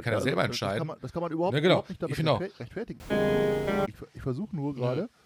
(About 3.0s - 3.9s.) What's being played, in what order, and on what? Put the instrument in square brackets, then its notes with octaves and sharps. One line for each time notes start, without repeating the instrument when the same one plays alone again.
[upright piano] G1 F2 D3 G3 A#3 [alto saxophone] G#3
[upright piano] D3 F3 G#3 [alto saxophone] G3